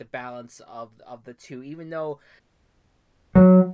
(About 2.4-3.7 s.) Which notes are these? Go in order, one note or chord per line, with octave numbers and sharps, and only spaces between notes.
F#3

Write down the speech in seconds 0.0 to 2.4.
the balance of of the two, even though,